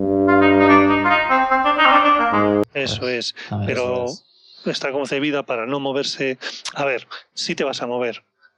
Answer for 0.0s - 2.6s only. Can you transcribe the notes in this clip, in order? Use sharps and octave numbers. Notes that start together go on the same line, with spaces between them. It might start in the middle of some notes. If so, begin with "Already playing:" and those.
Already playing: G2
F4
D#4
D#4
D4
D#4
F4
D#4
C4
C4
D4
D#4
C4
D4
D4
A#3
G#2 G#3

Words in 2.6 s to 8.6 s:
Eso pues, es. Pero eso es. está concebida para no moverse. A ver, sí te vas a mover.